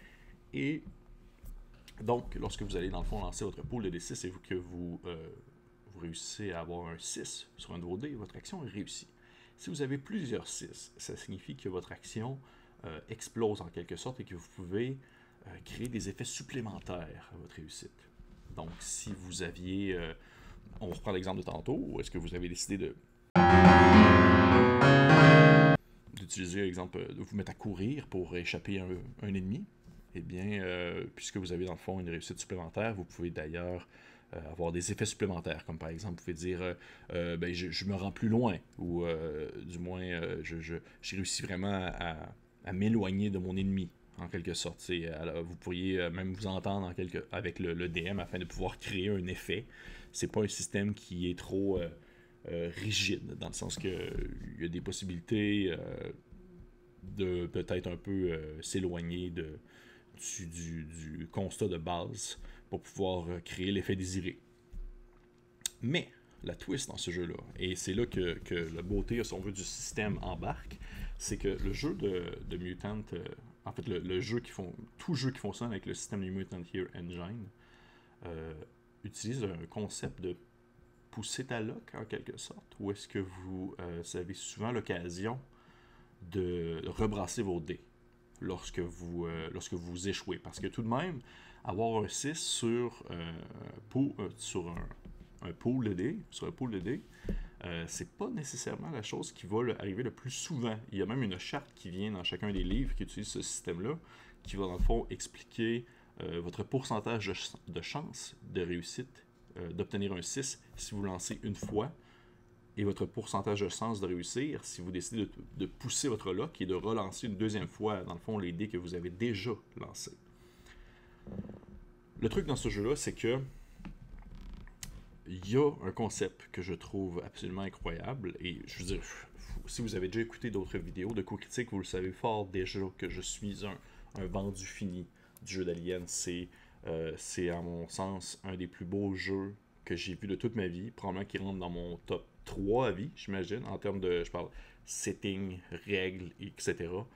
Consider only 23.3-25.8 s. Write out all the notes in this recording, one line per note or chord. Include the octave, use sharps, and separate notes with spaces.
F2
F#2
F2
F#2
G#2
B2
C#3
D#3
C#3
D#3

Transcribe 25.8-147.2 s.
d'utiliser l'exemple de vous mettre à courir pour échapper à un, ennemi Eh bien, euh, puisque vous avez dans le fond une réussite supplémentaire, vous pouvez d'ailleurs euh, avoir des effets supplémentaires, comme par exemple, vous pouvez dire euh, ben, je, me rends plus loin, ou du moins, j'ai réussi vraiment à, m'éloigner de mon ennemi, en quelque sorte. vous pourriez même vous entendre avec le, DM afin de pouvoir créer un effet. C'est pas un système qui est trop euh, rigide, dans le sens qu'il y a des possibilités euh, de peut-être un peu euh, s'éloigner de, du, constat de base pour pouvoir créer l'effet désiré. Mais la twist dans ce jeu-là, et c'est là que, la beauté, si on veut, du système embarque, c'est que le jeu de, de Mutant, en fait, le, jeu qui font, tout jeu qui fonctionne avec le système du Mutant Here Engine, utilise un concept de pousser ta loc en quelque sorte Ou est-ce que vous, euh, avez souvent l'occasion de rebrasser vos dés? Lorsque vous, euh, lorsque vous échouez Parce que tout de même, avoir un 6 sur, euh, sur un, un, pool de dés, sur un c'est pas nécessairement la chose qui va arriver le plus souvent. Il y a même une charte qui vient dans chacun des livres qui utilise ce système-là, qui va dans le fond expliquer votre pourcentage de chance de réussite euh, d'obtenir un 6 si vous lancez une fois et votre pourcentage de chance de réussir si vous décidez de, pousser votre lock et de relancer une deuxième fois, dans le fond, les dés que vous avez déjà lancés. Le truc dans ce jeu-là, c'est que il y a un concept que je trouve absolument incroyable. Et je veux dire, si vous avez déjà écouté d'autres vidéos de co-critique, vous le savez fort déjà que je suis un, un vendu fini du jeu d'Alien. C'est euh, c'est à mon sens un des plus beaux jeux que j'ai vu de toute ma vie, probablement qui rentre dans mon top 3 à vie, j'imagine, en termes de, je parle, setting, règles, etc.